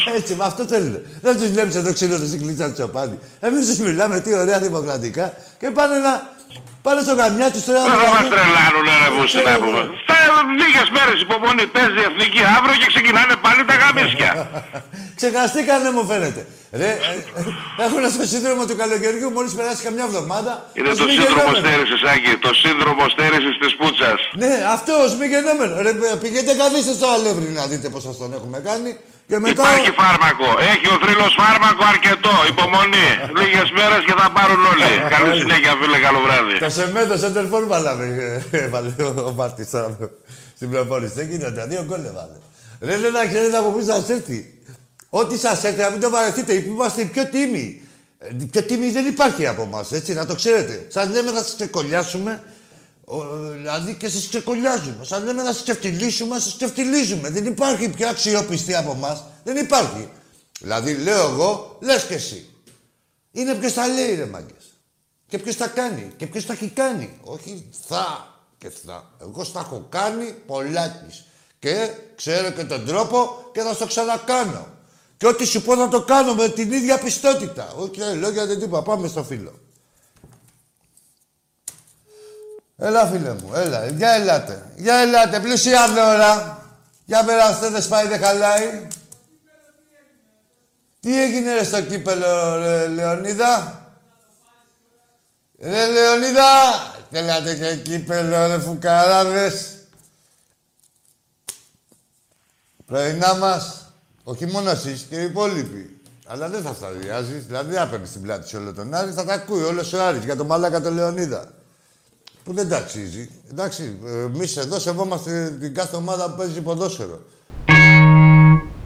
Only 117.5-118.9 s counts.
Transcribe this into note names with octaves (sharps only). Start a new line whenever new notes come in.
D#3 C#5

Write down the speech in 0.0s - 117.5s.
Έτσι, με αυτό θέλουν. Δεν τους βλέπεις εδώ ξύλο στην κλίτσα του Τσοπάνη. Εμείς τους μιλάμε τι ωραία δημοκρατικά και πάνε να... Πάνε στο γαμιά τους τώρα... Δεν θα μας τρελάνουνε ρε που στην άποψη. Θέλουν λίγες μέρες υπομονή, παίζει η εθνική αύριο και ξεκινάνε πάλι τα γαμίσια. Ξεχαστήκανε μου φαίνεται. Ρε, ε, ε, έχουν στο σύνδρομο του καλοκαιριού μόλις περάσει καμιά εβδομάδα. Είναι ως το μη σύνδρομο γεννόμενο. στέρησης, Άγγι, το σύνδρομο στέρησης της Πούτσας. Ναι, αυτό ως μη γεννόμενο. Ρε, ε, πηγαίνετε καθίστε στο αλεύρι να δείτε πώς σας τον έχουμε κάνει. Και μετά... Υπάρχει φάρμακο. Έχει ο θρύλος φάρμακο αρκετό. Υπομονή. Λίγες μέρες και θα πάρουν όλοι. Καλή συνέχεια, φίλε. Καλό βράδυ. Το σεμέντο σέντερφορ βάλαμε. ε, Έβαλε ο Μάρτης τώρα στην πληροφόρηση. Δεν γίνεται. Δύο γκολ έβαλε. Ρε, δεν να ξέρετε από πού σας έρθει. Ό,τι σας έρθει, να μην το βαρεθείτε. Είμαστε οι πιο τίμοι. Ε, Πιο τίμοι δεν υπάρχει από εμάς, έτσι, να το ξέρετε. Σας λέμε να σας ξεκολλιάσουμε. Ο, δηλαδή και σας ξεκολλιάζουμε. Σαν λέμε να σας ξεφτυλίσουμε, σας ξεφτυλίζουμε. Δεν υπάρχει πιο αξιοπιστία από εμά. Δεν υπάρχει. Δηλαδή λέω εγώ, λες και εσύ. Είναι ποιος τα λέει, ρε μάγκες. Και ποιος τα κάνει. Και ποιος τα έχει κάνει. Όχι θα και θα. Εγώ στα έχω κάνει πολλάκι. Και ξέρω και τον τρόπο και θα στο ξανακάνω. Και ό,τι σου πω να το κάνω με την ίδια πιστότητα. Όχι okay, λόγια δεν είπα. Πάμε στο φίλο. Έλα φίλε μου, έλα. Για ελάτε. Για ελάτε. Πλησιά ώρα. Για περάστε, δεν σπάει, δεν χαλάει. Τι έγινε ρε στο κύπελο, ρε, Λεωνίδα; Ρε Λεωνίδα, θέλατε και κύπελο, ρε φουκαράδες. Πρωινά μας, όχι μόνο εσείς και οι υπόλοιποι. Αλλά δεν θα στα διάζεις, δηλαδή δεν θα στην πλάτη σε όλο τον Άρη, θα τα ακούει όλος ο Άρης για τον Μαλάκα τον Λεωνίδα. Που δεν τα αξίζει. Εντάξει, εμείς εδώ σεβόμαστε την κάθε ομάδα που παίζει ποδόσφαιρο.